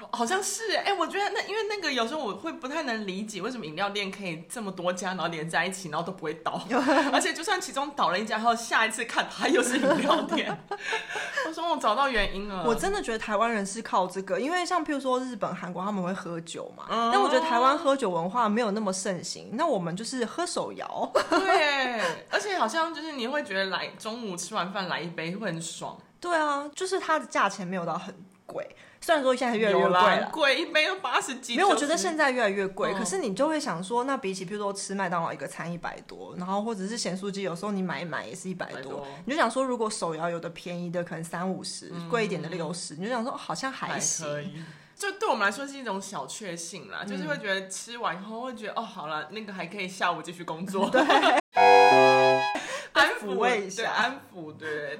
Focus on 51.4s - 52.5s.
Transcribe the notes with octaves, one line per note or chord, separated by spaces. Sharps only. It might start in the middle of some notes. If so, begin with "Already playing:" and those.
G2 B4 F5 F#5 G#5 A#5 B5
C3 G4 E5